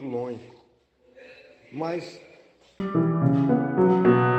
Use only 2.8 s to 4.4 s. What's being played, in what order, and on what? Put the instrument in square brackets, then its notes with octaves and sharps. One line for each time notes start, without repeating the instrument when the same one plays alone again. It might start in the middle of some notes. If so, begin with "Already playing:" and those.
Already playing: [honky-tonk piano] G3
E3
C#3
B3
F#3
B2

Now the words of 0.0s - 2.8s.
longe. Mas,